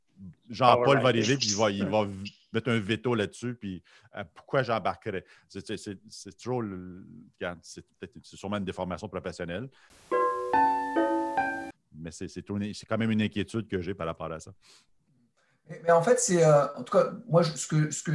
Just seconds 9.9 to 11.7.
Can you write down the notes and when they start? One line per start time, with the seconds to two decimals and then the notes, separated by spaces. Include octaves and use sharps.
10.12 F#4 B4 D5
10.53 C#4 A5
10.96 E4 A4 C#5 E5
11.37 C#4 G5